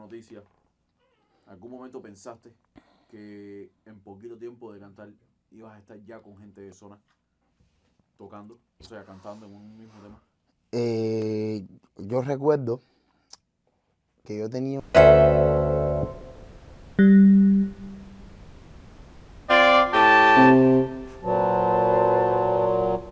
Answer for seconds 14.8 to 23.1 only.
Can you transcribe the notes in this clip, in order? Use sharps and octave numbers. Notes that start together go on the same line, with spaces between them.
D2 C#4 A4 B4 C5 E5
G3
C4 F4 D5
A2 G4 A5
C3
A#2 F#3 B4 C5 A5